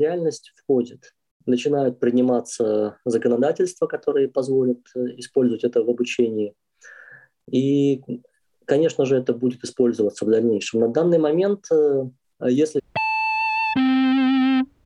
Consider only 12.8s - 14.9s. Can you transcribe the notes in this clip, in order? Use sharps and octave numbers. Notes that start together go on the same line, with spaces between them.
A5
C4